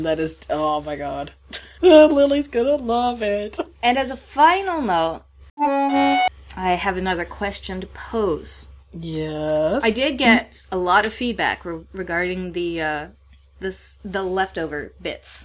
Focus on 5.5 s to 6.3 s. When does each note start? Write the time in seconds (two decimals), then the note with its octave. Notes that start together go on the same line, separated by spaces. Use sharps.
5.60 D4
5.64 C#4
5.91 C#4 F#5